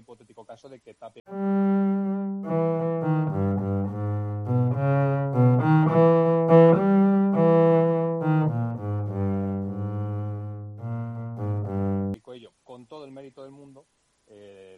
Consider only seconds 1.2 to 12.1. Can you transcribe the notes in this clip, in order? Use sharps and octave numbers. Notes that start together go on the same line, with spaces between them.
G3
E3
D#3
G2
G2
G#2
B2
C#3
B2
D#3
E3
E3
G3
E3
D#3
A#2
G#2
G2
G#2
A#2
G#2
G2